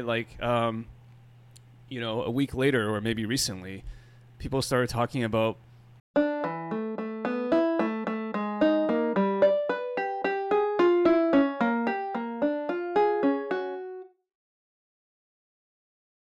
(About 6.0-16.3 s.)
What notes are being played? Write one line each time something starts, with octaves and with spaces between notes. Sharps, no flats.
D4
E3
A3
A3
B3
E4
A3
A3
G#3
D#4
A#3
G3
D5
B4
G4
G4
G#4
F4
E4
C#4
A#3
G4
A#3
D4
F4
G#4
C#4
F#4